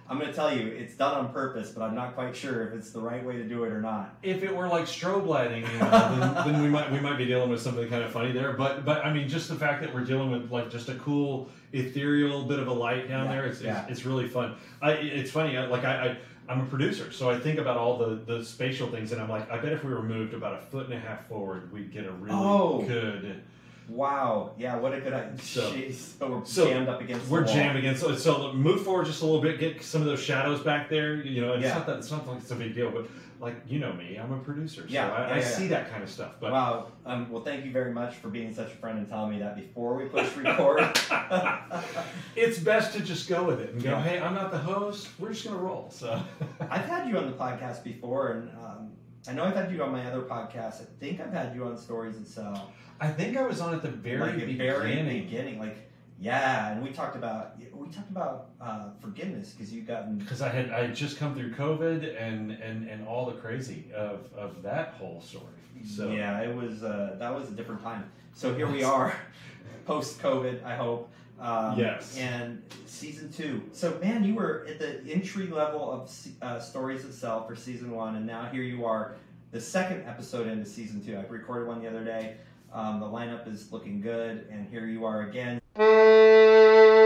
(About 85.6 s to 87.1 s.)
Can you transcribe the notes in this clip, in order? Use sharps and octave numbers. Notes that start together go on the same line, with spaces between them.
A3